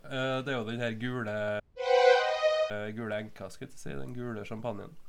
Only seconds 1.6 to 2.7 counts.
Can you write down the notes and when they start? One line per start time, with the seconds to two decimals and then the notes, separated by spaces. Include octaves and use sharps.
1.75 B4 C5 F#5 G5
2.13 D#5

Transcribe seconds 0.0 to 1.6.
Eh, Det er jo den her gule,